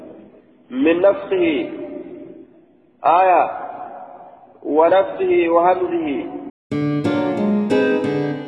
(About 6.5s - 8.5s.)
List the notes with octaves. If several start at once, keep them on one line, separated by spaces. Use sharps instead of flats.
D3
F#3 A#3 D4 F4
G#3
C4 D#4 G#4 B4
D3